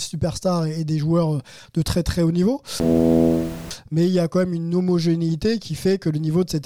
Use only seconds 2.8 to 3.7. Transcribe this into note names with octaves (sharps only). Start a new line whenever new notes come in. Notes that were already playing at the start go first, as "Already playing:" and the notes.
Already playing: E2